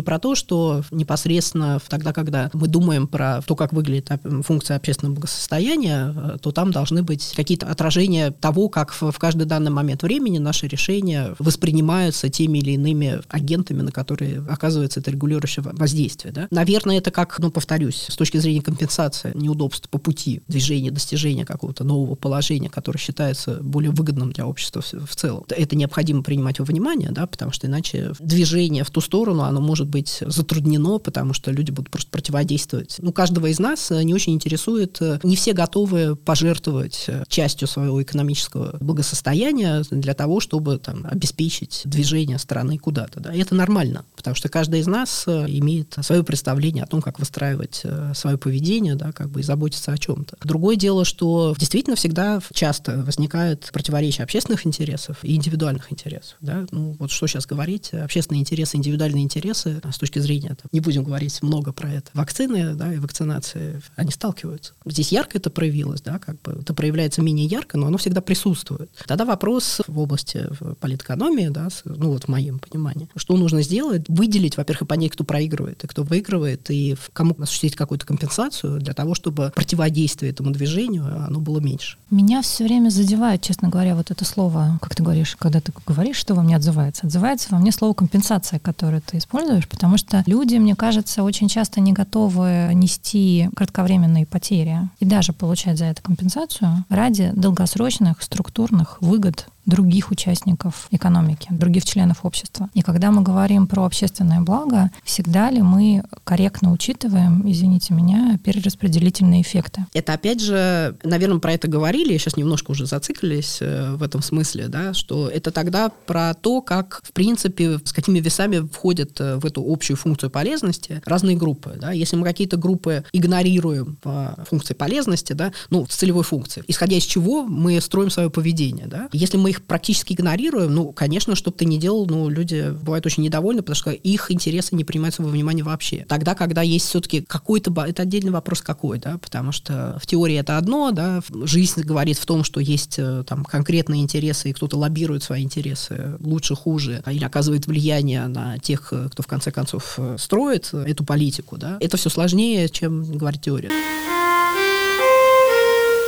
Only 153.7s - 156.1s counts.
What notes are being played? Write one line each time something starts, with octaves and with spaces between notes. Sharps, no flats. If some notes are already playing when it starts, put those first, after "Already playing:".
Already playing: D#4
F4
G4
C5
A#4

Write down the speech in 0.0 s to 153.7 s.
про то, что непосредственно тогда, когда мы думаем про то, как выглядит функция общественного благосостояния, э, то там должны быть какие-то отражения того, как в каждый данный момент времени наши решения воспринимаются теми или иными агентами, на которые оказывается это регулирующее воздействие. Да? Наверное, это как, ну, повторюсь, с точки зрения компенсации неудобств по пути движения, достижения какого-то нового положения, которое считается более более выгодным для общества в целом. Это необходимо принимать во внимание, да, потому что иначе движение в ту сторону, оно может быть затруднено, потому что люди будут просто противодействовать. Ну, каждого из нас э, не очень интересует, э, не все готовы пожертвовать э, частью своего экономического благосостояния для того, чтобы там, обеспечить движение страны куда-то. Да. И это нормально, потому что каждый из нас имеет свое представление о том, как выстраивать свое поведение, да, как бы и заботиться о чем-то. Другое дело, что действительно всегда часто возникает противоречия общественных интересов и индивидуальных интересов. Да? Ну, вот что сейчас говорить, общественные интересы, индивидуальные интересы, с точки зрения, там, не будем говорить много про это, вакцины да, и вакцинации, они сталкиваются. Здесь ярко это проявилось, да, как бы это проявляется менее ярко, но оно всегда присутствует. Тогда вопрос в области политэкономии, да, ну вот в моем понимании, что нужно сделать, выделить, во-первых, и понять, кто проигрывает и кто выигрывает, и кому осуществить какую-то компенсацию для того, чтобы противодействие этому движению, оно было меньше. Меня все время задевает, честно говоря, вот это слово, как ты говоришь, когда ты говоришь, что во мне отзывается? Отзывается во мне слово компенсация, которое ты используешь, потому что люди, мне кажется, очень часто не готовы нести кратковременные потери и даже получать за это компенсацию ради долгосрочных структурных выгод других участников экономики, других членов общества. И когда мы говорим про общественное благо, всегда ли мы корректно учитываем, извините меня, перераспределительные эффекты? Это опять же, наверное, про это говорили, сейчас немножко уже зациклились э, в этом смысле, да, что это тогда про то, как, в принципе, с какими весами входят э, в эту общую функцию полезности разные группы. Да. Если мы какие-то группы игнорируем по функции полезности, да, ну, с целевой функции, исходя из чего мы строим свое поведение. Да. Если мы их практически игнорируем, ну, конечно, что бы ты ни делал, ну, люди бывают очень недовольны, потому что их интересы не принимаются во внимание вообще. Тогда, когда есть все-таки какой-то, это отдельный вопрос какой, да, потому что в теории это одно, да, жизнь говорит в том, что есть э, там конкретные интересы, и кто-то лоббирует свои интересы лучше, хуже, или оказывает влияние на тех, э, кто в конце концов э, строит эту политику, да. Это все сложнее, чем говорит теория.